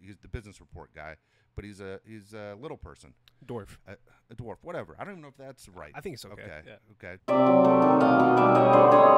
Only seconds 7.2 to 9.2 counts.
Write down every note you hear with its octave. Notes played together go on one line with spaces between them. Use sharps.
C3 D5 E5
F#3
A3
D#3
B2 D#5 F5
B2
G3 D5 E5
G3 C#5 D#5
D3 C5 D5
D3 C#5 D#5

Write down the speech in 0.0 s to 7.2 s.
he's the business report guy, but he's a, he's a little person Dwarf. a, a dwarf, whatever. I don't even know if that's right. I think it's okay, Okay. yeah. Okay.